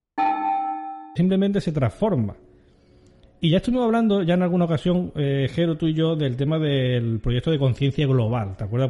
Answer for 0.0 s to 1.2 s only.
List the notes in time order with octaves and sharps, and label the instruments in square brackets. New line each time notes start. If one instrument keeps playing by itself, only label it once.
[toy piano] D#4 G5 A5 E6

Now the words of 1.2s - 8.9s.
simplemente se transforma. Y ya estuvimos hablando ya en alguna ocasión, eh, Jero, tú y yo, del tema del proyecto de conciencia global, ¿te acuerdas?